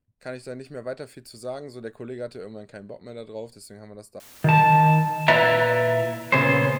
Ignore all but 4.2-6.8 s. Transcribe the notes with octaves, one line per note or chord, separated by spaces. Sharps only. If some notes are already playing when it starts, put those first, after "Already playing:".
D#3 A5
A#2 E4 B4 D5 E5 A#5
A#2 C#3 B3 G#4 C5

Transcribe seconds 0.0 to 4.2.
kann ich da nicht mehr weiter viel zu sagen. So, der Kollege hatte irgendwann keinen Bock mehr da drauf, deswegen haben wir das da